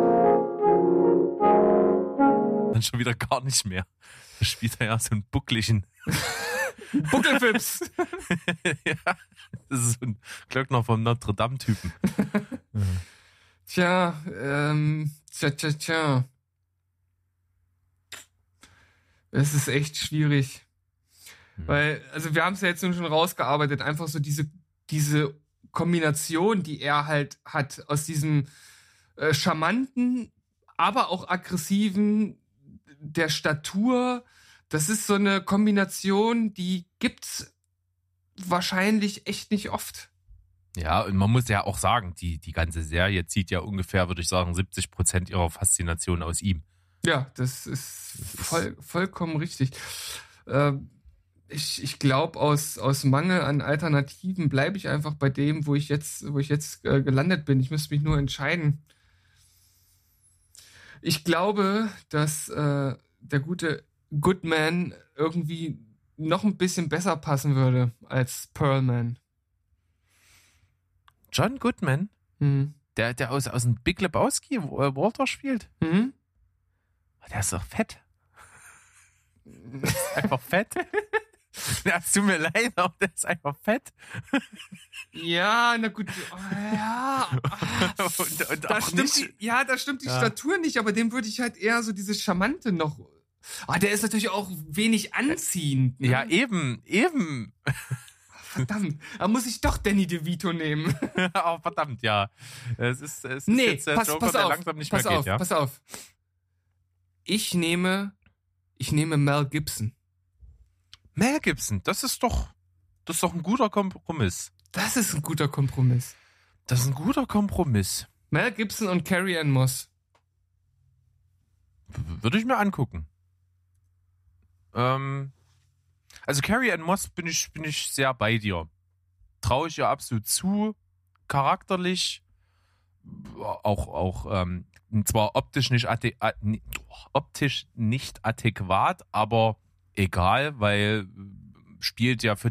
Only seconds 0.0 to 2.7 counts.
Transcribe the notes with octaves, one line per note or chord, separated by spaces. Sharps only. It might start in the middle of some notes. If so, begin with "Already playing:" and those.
Already playing: F2 C#3 F3 A#3
G#4
F#2 C#3 F3 G#4
A#4
F#2 F3 G#3 G#4
F4
D#2 C#3 G#3 C#4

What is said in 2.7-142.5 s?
dann schon wieder gar nicht mehr. Da spielt er ja so einen buckligen. Buckelfips. ja, das ist so ein Glöckner vom Notre Dame Typen. Tja, ähm, tja, tja, tja. Es ist echt schwierig. Weil, also wir haben es ja jetzt nun schon rausgearbeitet, einfach so diese, diese Kombination, die er halt hat, aus diesem äh, charmanten, aber auch aggressiven, der Statur, das ist so eine Kombination, die gibt's wahrscheinlich echt nicht oft. Ja, und man muss ja auch sagen, die, die ganze Serie zieht ja ungefähr, würde ich sagen, 70 Prozent ihrer Faszination aus ihm. Ja, das ist voll, vollkommen richtig. Ähm, ich ich glaube, aus, aus Mangel an Alternativen bleibe ich einfach bei dem, wo ich jetzt, wo ich jetzt äh, gelandet bin. Ich müsste mich nur entscheiden. Ich glaube, dass äh, der gute Goodman irgendwie noch ein bisschen besser passen würde als Pearlman. John Goodman, Hm. der, der aus, aus dem Big Lebowski äh, Walter spielt, Mhm. der ist doch fett. Ist einfach fett. Ja, es tut mir leid, aber der ist einfach fett. Ja, na gut. Oh, ja. Und, und da stimmt nicht, die, ja, da stimmt die Ja. Statur nicht, aber dem würde ich halt eher so dieses Charmante noch. Ah, der ist natürlich auch wenig anziehend. Ne? ja, eben, eben. verdammt. Da muss ich doch Danny DeVito nehmen. oh, verdammt, ja. Es ist, es ist nee, jetzt der pass, Joker, pass der auf. langsam nicht pass mehr auf, geht, ja. pass auf. Ich nehme, ich nehme Mel Gibson. Mel Gibson, das ist doch, das ist doch ein guter Kompromiss. Das ist ein guter Kompromiss. Das ist ein guter Kompromiss. Mel Gibson und Carrie Ann Moss. W- Würde ich mir angucken. Ähm, also Carrie Ann Moss bin ich, bin ich sehr bei dir. Traue ich ihr absolut zu. Charakterlich, auch, auch, ähm, zwar optisch nicht, optisch nicht adäquat, aber egal, weil äh, spielt ja für